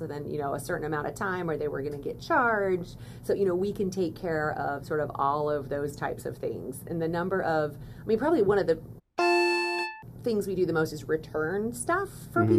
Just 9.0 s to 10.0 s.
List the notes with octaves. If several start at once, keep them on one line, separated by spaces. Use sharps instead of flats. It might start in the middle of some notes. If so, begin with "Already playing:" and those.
F4 A5